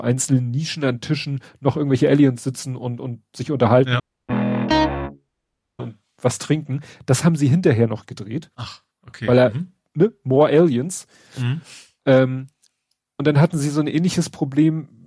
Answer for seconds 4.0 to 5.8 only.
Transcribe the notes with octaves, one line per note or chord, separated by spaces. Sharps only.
B2 G#3
C#2 D#4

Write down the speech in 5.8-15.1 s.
und was trinken. Das haben sie hinterher noch gedreht. Ach, okay. Weil er, mhm. ne, more aliens. Mhm. Ähm, und dann hatten sie so ein ähnliches Problem.